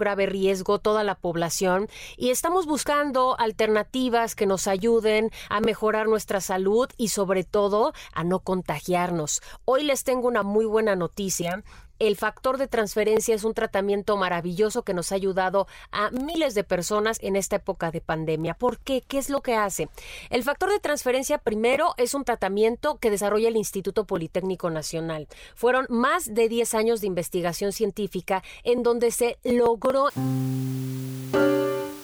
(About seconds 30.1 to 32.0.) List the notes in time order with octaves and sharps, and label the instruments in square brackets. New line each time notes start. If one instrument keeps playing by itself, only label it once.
[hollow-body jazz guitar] C3
[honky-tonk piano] D4 [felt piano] G4 C#5 F6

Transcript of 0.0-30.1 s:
grave riesgo, toda la población, y estamos buscando alternativas que nos ayuden a mejorar nuestra salud y sobre todo a no contagiarnos. Hoy les tengo una muy buena noticia el factor de transferencia es un tratamiento maravilloso que nos ha ayudado a miles de personas en esta época de pandemia. ¿Por qué? ¿Qué es lo que hace? El factor de transferencia primero es un tratamiento que desarrolla el Instituto Politécnico Nacional. Fueron más de 10 años de investigación científica en donde se logró